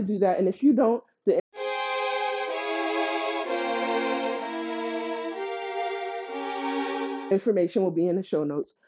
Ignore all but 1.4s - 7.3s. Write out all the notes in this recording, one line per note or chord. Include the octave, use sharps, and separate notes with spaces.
G#4 C5 G5
E4 G#4 C#5 F5
A#3 C#4 F4 C5 G5
A#3 E4 A#4
G4 A#4 F5
C#4 G4 A#4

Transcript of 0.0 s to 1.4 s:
do that. And if you don't, the